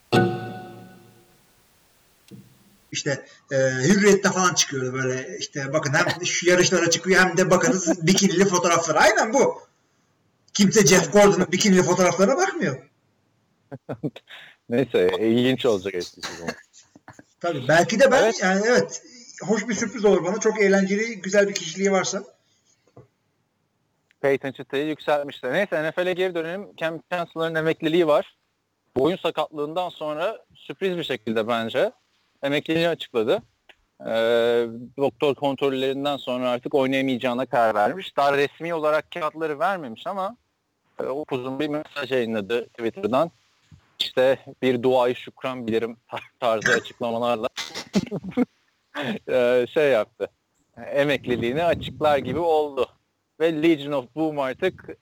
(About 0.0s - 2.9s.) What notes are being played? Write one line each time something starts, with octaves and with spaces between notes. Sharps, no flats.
A#2 C#3 F3 F#3 F#5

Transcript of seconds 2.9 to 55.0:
İşte e, Hürriyet'te falan çıkıyordu böyle işte bakın hem şu yarışlara çıkıyor hem de bakınız bikinili fotoğrafları. Aynen bu. Kimse Jeff Gordon'un bikinili fotoğraflarına bakmıyor. Neyse ilginç olacak sezon. Tabii belki de ben Evet. yani evet hoş bir sürpriz olur bana. Çok eğlenceli, güzel bir kişiliği varsa. Peyton çıtayı yükseltmişler. Neyse NFL'e geri dönelim. Cam Chancellor'ın emekliliği var. Boyun sakatlığından sonra sürpriz bir şekilde bence emekliliğini açıkladı. Ee, doktor kontrollerinden sonra artık oynayamayacağına karar vermiş. Daha resmi olarak kağıtları vermemiş ama e, uzun bir mesaj yayınladı Twitter'dan. İşte bir duayı şükran bilirim tarzı açıklamalarla şey yaptı. Emekliliğini açıklar gibi oldu. Ve Legion of Boom artık